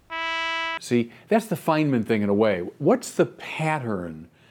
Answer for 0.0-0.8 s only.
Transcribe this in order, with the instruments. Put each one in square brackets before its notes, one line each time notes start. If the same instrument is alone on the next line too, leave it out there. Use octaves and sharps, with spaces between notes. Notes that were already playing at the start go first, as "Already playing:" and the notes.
[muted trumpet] E4